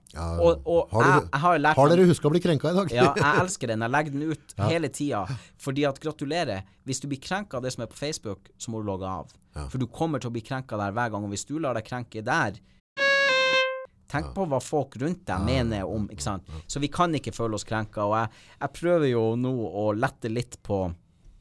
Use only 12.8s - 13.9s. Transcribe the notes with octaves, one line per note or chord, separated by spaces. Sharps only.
C#5
C5